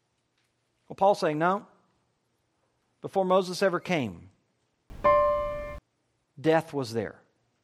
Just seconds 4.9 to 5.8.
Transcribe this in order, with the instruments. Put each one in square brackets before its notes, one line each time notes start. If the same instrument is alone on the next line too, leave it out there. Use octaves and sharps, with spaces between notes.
[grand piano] D5 C6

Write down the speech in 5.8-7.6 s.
death was there.